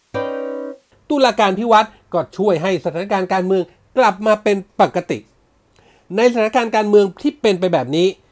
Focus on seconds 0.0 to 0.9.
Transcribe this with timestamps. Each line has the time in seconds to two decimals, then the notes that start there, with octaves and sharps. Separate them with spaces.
0.14 C#4 D#4 B4 C5 D5 G5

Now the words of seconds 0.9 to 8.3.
ตุลาการพิวัตรก็ช่วยให้สถานการณ์การเมืองกลับมาเป็นปกติในสถานการณ์การเมืองที่เป็นไปแบบนี้